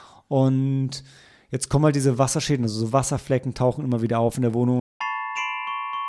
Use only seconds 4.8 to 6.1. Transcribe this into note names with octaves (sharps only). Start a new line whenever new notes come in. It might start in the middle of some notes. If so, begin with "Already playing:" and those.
A5 B5 C#6 A6 C7 E7
B5 C6 C7 D7 E7 F7
C#6
C#6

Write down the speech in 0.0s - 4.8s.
Und jetzt kommen halt diese Wasserschäden, also so Wasserflecken tauchen immer wieder auf in der Wohnung